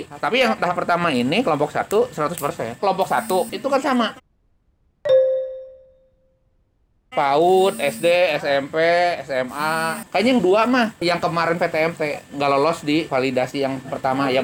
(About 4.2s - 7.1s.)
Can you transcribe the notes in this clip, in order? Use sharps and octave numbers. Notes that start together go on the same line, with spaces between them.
C5 D5